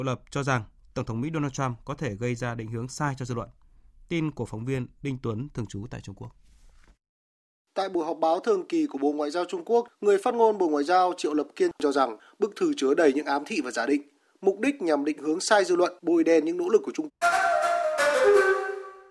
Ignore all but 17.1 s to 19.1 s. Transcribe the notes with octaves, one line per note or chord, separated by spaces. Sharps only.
F5
G5
F5
D#5
F5
D#5
D5
C5
G#4
G4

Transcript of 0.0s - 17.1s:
Lập cho rằng Tổng thống Mỹ Donald Trump có thể gây ra định hướng sai cho dư luận. Tin của phóng viên Đinh Tuấn thường trú tại Trung Quốc. Tại buổi họp báo thường kỳ của Bộ Ngoại giao Trung Quốc, người phát ngôn Bộ Ngoại giao Triệu Lập Kiên cho rằng bức thư chứa đầy những ám thị và giả định, mục đích nhằm định hướng sai dư luận, bôi đen những nỗ lực của Trung